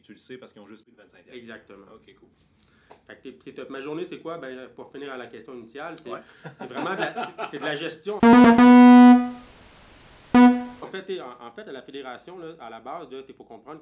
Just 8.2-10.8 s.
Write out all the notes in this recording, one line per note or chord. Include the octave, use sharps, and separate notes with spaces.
A#3
B3
A#3
B3
B3